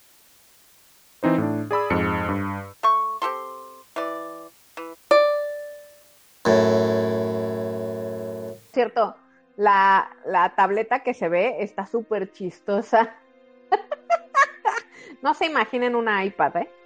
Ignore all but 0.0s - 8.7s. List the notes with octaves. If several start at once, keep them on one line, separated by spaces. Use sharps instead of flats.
E3 C4 D#4 C5
A2 D4
G#4 D5 B5 E6
F2 G#2 G#3 C#7
G2
A3 C#6
C4 G4 A4 C6
E3 D5
E3
D5
F#2 A2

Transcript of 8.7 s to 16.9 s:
cierto, la, la tableta que se ve está súper chistosa. no se imaginen una iPad, ¿eh?